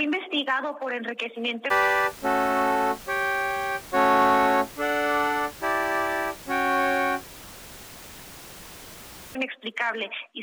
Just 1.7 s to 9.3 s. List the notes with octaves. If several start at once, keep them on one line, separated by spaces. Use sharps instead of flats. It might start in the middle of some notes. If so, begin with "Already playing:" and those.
Already playing: G4 B4 D5 A5
A3 C#4 F#4 A4
G4 C#5 G5
A3 C#4 F#4 C#5
D4 A4 D5 F#5
E4 G4 D5 A5
C#4 F#4 C#5 G5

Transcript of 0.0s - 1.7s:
investigado por enriquecimiento